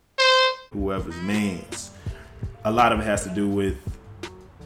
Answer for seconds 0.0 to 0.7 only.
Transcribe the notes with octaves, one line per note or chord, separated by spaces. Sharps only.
C5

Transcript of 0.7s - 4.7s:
whoever's man's. A lot of it has to do with